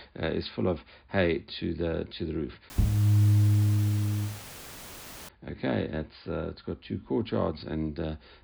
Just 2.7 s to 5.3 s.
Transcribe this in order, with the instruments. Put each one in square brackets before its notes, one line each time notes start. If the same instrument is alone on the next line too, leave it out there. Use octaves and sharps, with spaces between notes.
[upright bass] G#2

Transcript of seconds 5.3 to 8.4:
Okay, it's it's got two courtyards and